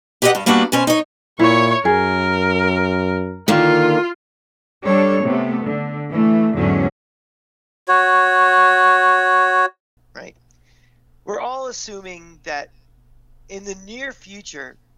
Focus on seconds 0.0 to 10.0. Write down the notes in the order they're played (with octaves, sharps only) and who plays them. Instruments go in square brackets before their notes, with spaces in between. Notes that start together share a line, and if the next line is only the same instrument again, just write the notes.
[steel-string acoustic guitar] E4 G4 B4 D5 D#5 F#5
G2
G3 A#3 B3 D4 F#4
B2 C#4 C5
D#4 C#5
[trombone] A#2 [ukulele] E4 [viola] C#5 C#6
[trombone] F#2 [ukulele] G#4 [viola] A#4
[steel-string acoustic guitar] D3 D#3 A#3 [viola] F4
[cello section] G3 D4 A4 C#5
C3 A3 B3
D3
E3 A3
E2 G#2 D3 F#3 C#4
[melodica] F#4 C#5